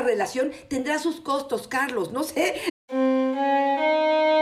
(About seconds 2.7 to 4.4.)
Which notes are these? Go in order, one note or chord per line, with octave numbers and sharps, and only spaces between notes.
C4
C#4
D#4